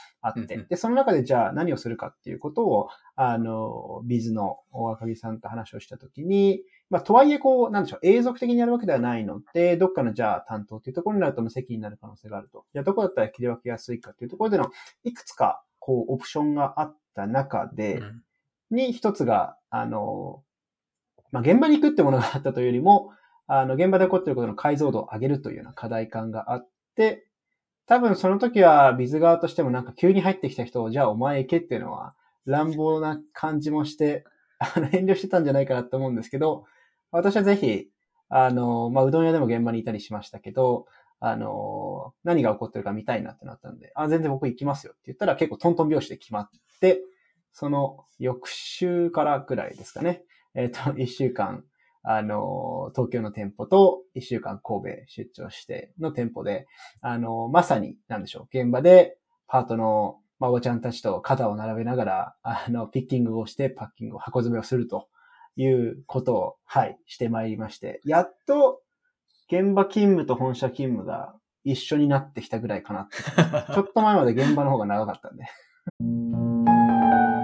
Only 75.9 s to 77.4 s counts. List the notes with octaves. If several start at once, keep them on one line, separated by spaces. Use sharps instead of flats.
A#2
A#2
A#2 G#5
G5
A3 G5
F#5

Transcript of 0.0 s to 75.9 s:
あって、うんうん。で、その中でじゃあ何をするかっていうことを、あの、ビズの大赤木さんと話をしたときに、まあ、とはいえ、こう、なんでしょう、永続的にやるわけではないので、どっかのじゃあ担当っていうところになると無責任になる可能性があると。じゃあ、どこだったら切り分けやすいかっていうところでの、いくつか、こう、オプションがあった中で、うん。に一つが、あの、まあ、現場に行くってものがあったというよりも、あの、現場で起こっていることの解像度を上げるというような課題感があって、多分その時はビズ側としてもなんか急に入ってきた人を、じゃあお前行けっていうのは乱暴な感じもして、あの、遠慮してたんじゃないかなと思うんですけど、私はぜひ、あの、まあ、うどん屋でも現場にいたりしましたけど、あの、何が起こってるか見たいなってなったんで、あ、全然僕行きますよって言ったら結構トントン拍子で決まって、その翌週からぐらいですかね。えっ、と、一週間、あの、東京の店舗と一週間神戸出張しての店舗で、あの、まさに、なんでしょう、現場でパートの、まあ、おばちゃんたちと肩を並べながら、あの、ピッキングをしてパッキングを箱詰めをするということを、はい、してまいりまして、やっと、現場勤務と本社勤務が一緒になってきたぐらいかな。ちょっと前まで現場の方が長かったんで。